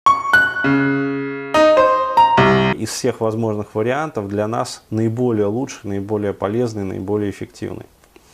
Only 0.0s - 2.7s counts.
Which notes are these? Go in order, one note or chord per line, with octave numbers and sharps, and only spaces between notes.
C#6
F#6
C#3
D#4
C5
A#5
C2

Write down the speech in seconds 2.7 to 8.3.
из всех возможных вариантов для нас наиболее лучший, наиболее полезный, наиболее эффективный.